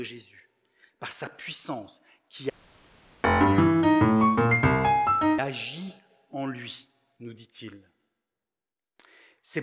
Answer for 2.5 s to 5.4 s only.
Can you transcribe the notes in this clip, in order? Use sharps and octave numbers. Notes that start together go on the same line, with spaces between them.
F1
G2
E3
D#4
A2
C#6
A#2
C7
C2
G#5
E6
D#4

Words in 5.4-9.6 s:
agit en lui, nous dit-il. C'est